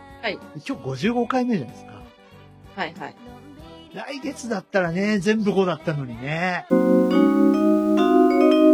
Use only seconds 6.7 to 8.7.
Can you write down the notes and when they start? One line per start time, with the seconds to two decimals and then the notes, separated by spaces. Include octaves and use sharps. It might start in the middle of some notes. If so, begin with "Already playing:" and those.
Already playing: F#3 A#3 C4 D#4 F#4 C5
7.11 G#3 C#4 D#4 F#4 C#5
7.54 D#4 D#5
7.97 C4 D#4 F4 F#4 F5
8.30 C#5
8.41 D#4 D#5
8.51 D#4 D#5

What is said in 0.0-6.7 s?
はい。今日55回目じゃないですか。はいはい。来月だったらね、全部5だったのにね。